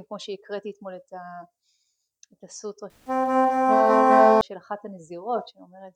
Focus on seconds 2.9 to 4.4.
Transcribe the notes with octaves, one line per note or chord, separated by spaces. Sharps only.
C4
C4
C4
A3
C4
A3